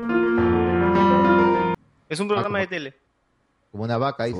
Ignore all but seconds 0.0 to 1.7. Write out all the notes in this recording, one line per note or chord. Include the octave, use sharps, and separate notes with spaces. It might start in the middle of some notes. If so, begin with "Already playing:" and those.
Already playing: A#3
F4
A#3
F2
D3
F3
G3
G3
C4
F4
A#4
F3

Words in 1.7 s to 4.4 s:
Es un programa como- de tele. Como una vaca, dices.